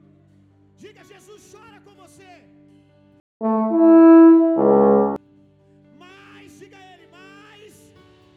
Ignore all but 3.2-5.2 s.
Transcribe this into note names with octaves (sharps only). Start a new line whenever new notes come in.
A3
E4
C#2